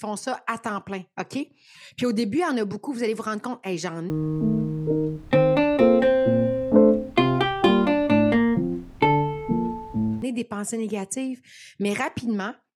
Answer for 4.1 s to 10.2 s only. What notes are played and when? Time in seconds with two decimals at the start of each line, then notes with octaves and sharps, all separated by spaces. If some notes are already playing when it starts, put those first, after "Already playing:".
Already playing: D#3
4.41 A3
4.87 D#4 A#4
5.33 D#3 C4
5.57 D4
5.79 A#3 C4 F4 A4
6.02 C4
6.25 A#2
6.72 A3 D4 A4 C5
7.17 C3 F4
7.41 G4
7.64 G3 A#3 F4
7.87 D4
8.09 A2 D4
8.32 A#3
8.56 F3 C4
9.02 D3 A4
9.48 F3 A#3
9.94 A2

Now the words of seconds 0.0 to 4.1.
font ça à temps plein, OK? Puis au début, il y en a beaucoup, vous allez vous rendre compte, hey, j'en